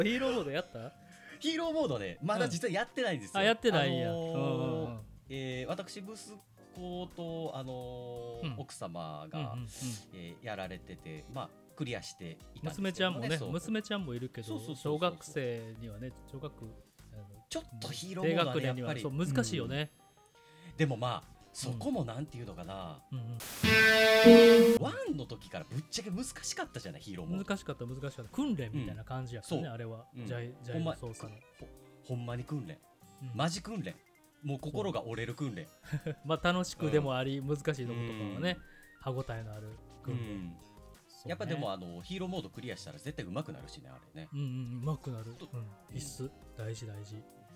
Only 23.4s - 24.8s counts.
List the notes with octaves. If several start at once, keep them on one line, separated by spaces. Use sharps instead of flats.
A3
A#3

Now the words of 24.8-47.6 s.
ワンの時からぶっちゃけ難しかったじゃないヒーローモード。難しかった難しかった。訓練みたいな感じやからね、うん。あれは、うん。ジャイジャイほんまの操作の、ほほんまに訓練。うん。マジ訓練。もう心が折れる訓練。まあ楽しくでもあり、難しいとことかはね、歯応えのある訓練、やっぱでもあのヒーローモードクリアしたら絶対上手くなるしねあれね。うんうんうまくなる、必須大事大事。